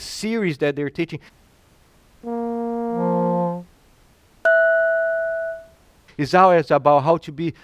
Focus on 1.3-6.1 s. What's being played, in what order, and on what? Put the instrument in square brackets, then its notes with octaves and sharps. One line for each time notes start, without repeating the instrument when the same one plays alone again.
[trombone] A#3
[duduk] F3
[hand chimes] E5 F#6